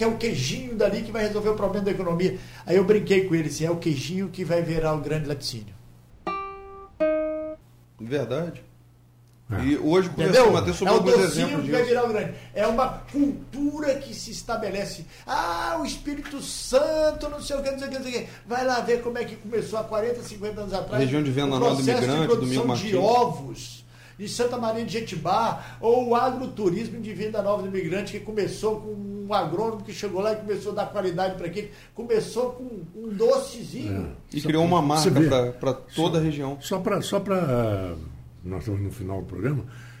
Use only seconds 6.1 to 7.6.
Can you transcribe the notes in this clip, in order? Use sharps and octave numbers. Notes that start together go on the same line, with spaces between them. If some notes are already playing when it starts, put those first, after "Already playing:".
G4
D#4